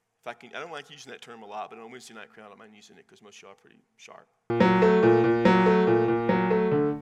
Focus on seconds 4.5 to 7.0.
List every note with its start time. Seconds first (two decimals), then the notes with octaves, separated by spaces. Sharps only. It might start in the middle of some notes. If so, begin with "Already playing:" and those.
Already playing: A#2
4.60 F#3
4.82 A3
5.03 A#2
5.24 A#2
5.45 F#3
5.66 A3
5.87 A#2
6.08 A#2
6.29 F#3
6.50 A3
6.71 D3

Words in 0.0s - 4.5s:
if I can, I don't like using that term a lot, but on Wednesday night crowd, I mind using it because most of y'all are pretty sharp,